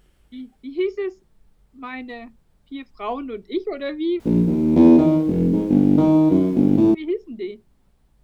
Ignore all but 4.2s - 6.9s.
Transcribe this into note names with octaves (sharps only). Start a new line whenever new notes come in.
A#1
D#2
E2
D#3
F1
G#2
G1
D#3
F#2
G1
A2